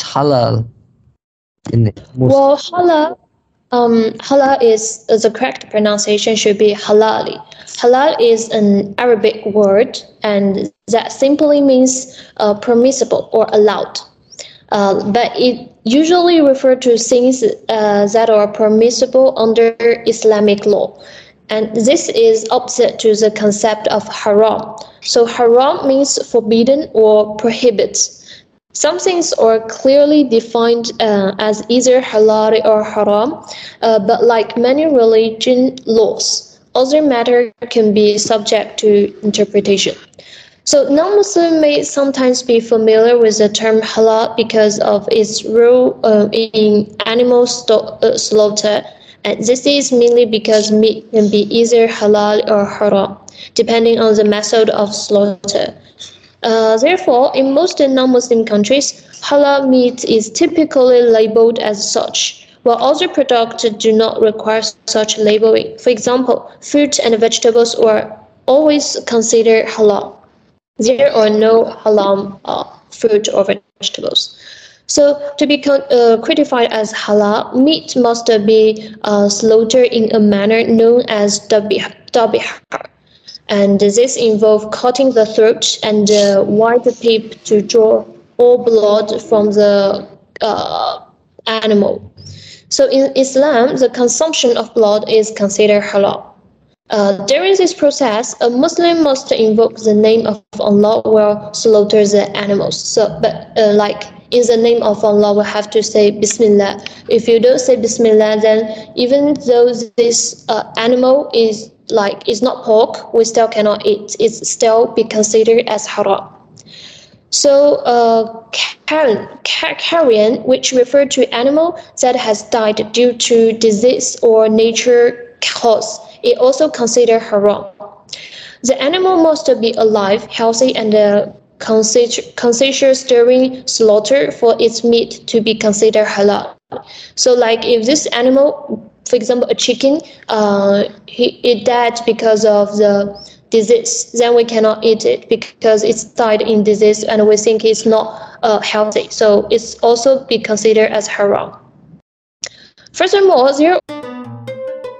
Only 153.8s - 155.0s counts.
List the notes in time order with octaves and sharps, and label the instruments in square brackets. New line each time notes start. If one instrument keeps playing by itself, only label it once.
[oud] D4
B3
A#2
C5
D4
B4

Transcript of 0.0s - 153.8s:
halal? In? Well, halal, um, halal is uh, the correct pronunciation should be halali. Halal is an Arabic word, and that simply means uh, permissible or allowed. Uh, but it usually refers to things uh, that are permissible under Islamic law. And this is opposite to the concept of haram. So haram means forbidden or prohibits. Some things are clearly defined uh, as either halal or haram, uh, but like many religion laws, other matter can be subject to interpretation. So non-Muslim may sometimes be familiar with the term halal because of its role uh, in animal uh, slaughter, and this is mainly because meat can be either halal or haram, depending on the method of slaughter. Uh, therefore, in most non-Muslim countries, halal meat is typically labeled as such, while other products do not require such labeling. For example, fruit and vegetables are always considered halal. There are no halal uh, fruit or vegetables. So, to be uh, critified as halal, meat must be uh, slaughtered in a manner known as dabih, and this involves cutting the throat and uh, wide tip to draw all blood from the uh, animal. So in Islam, the consumption of blood is considered halal. Uh, during this process, a Muslim must invoke the name of Allah while slaughter the animals. So, but uh, like in the name of Allah, we have to say Bismillah. If you don't say Bismillah, then even though this uh, animal is like is not pork, we still cannot eat. It's still be considered as haram. So, uh, carrion, carrion, which refer to animal that has died due to disease or nature cause, is also considered haram. The animal must be alive, healthy, and uh, consider- conscious during slaughter for its meat to be considered halal. So, like if this animal, for example, a chicken, uh, he, it died because of the disease, then we cannot eat it because it's died in disease and we think it's not uh, healthy. So it's also be considered as haram. Furthermore, there